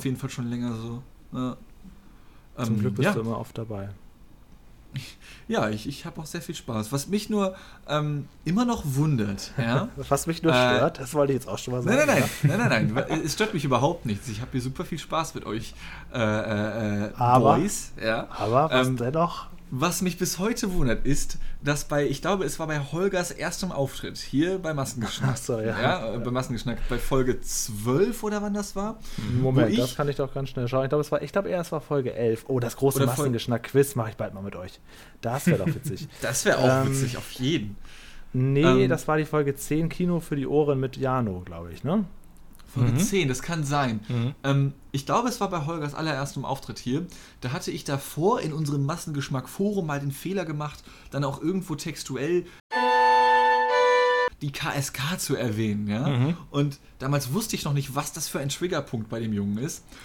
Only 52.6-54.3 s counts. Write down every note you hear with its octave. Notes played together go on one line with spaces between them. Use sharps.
B3 A5
B4 D5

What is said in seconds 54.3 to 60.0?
die KSK zu erwähnen. Ja? Mhm. Und damals wusste ich noch nicht, was das für ein Triggerpunkt bei dem Jungen ist.